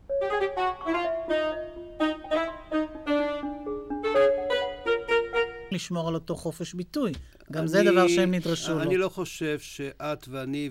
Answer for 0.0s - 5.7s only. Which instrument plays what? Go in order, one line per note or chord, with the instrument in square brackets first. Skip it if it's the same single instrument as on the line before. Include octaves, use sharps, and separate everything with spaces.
[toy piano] C#5
[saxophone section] G4
[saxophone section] G#4 [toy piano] G5
[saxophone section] G4
[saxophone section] F#4 [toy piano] A5
[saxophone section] E4 [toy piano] C#6
[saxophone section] F4
[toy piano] E5
[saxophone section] D#4 [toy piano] F4
[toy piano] D#5
F4
[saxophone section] D#4 [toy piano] G5
[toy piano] G5
[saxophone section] D#4
E4
[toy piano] C6
[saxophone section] D#4 [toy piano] D#5
[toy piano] D#4
[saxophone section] D4
[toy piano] D#4
D4
G#4
D4
[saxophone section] A4
[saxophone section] G#4 [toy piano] C#5
[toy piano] F#5
[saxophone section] B4
[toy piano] F#5
[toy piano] F4 [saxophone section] A#4
[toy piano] F4 [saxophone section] A#4
[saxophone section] A#4 [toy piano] F#5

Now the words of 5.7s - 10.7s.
לשמור על אותו חופש ביטוי. גם אני, זה דבר שהם נדרשו אני לו. אני לא חושב שאת ואני